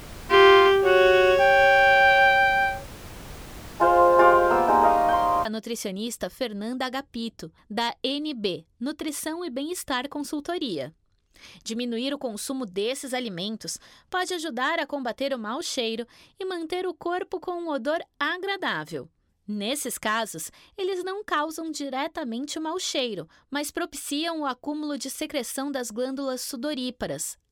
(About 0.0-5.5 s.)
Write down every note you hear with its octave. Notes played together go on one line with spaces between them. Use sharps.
F4 G4
F#4 C#5
G5
G#3 F4 C5 F5
G#3 F4 G4 G5
A#3 B3 E6
G3 G#3 A#3 D#4
A#4 D#5 F5 C#6
G5 C6